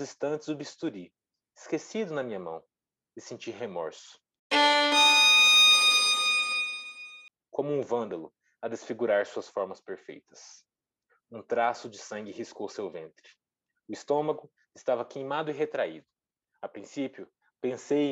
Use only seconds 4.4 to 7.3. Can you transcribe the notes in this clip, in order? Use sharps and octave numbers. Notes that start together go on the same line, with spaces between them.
D4
D#6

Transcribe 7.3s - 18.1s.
como um vândalo a desfigurar suas formas perfeitas. Um traço de sangue riscou seu ventre. O estômago estava queimado e retraído. A princípio, pensei